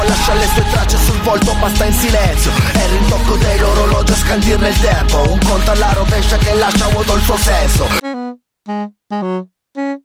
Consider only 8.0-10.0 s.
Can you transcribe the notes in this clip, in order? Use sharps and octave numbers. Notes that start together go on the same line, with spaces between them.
C#4
B3
G#3
G#3
F#3
C#4